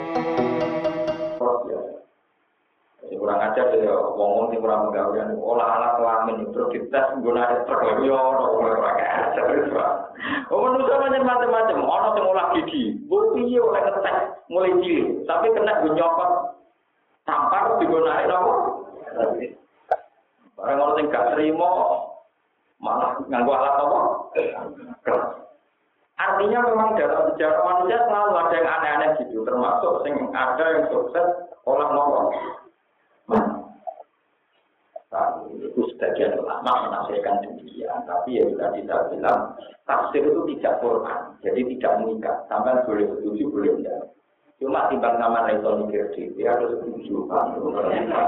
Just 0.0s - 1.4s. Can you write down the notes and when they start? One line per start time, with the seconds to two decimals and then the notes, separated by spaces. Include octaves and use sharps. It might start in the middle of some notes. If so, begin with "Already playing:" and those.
Already playing: C#3 E3
0.15 B3
0.38 B2
0.61 D#4
0.85 D#4
1.08 D#4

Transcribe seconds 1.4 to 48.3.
luar biasa. Sing kurang ajar ya wong sing kurang pegawaian olah alat kelamin itu kita menggunakan truk yo ora ora ajar Oh manusia macam macam-macam, ono sing olah gigi. Bu piye oleh ngetek mulai cilik, tapi kena gue tampar digunakan apa? Barang orang sing gak terima malah nganggo alat apa? Artinya memang dalam sejarah manusia selalu ada yang aneh-aneh gitu, termasuk sing ada yang sukses olah nolong. itu sebagian ulama menafsirkan demikian, tapi ya sudah kita bilang tafsir itu tidak formal, jadi tidak mengikat. Sampai boleh setuju, boleh tidak. Cuma timbang sama Raiso mikir dewi harus setuju kan.